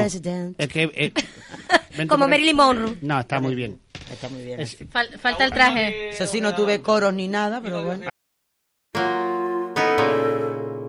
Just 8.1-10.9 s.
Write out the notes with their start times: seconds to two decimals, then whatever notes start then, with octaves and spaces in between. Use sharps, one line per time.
8.95 F#3 A#3 F4
9.76 B3 D#4 E4 A4
9.98 A#2 C#3 A#3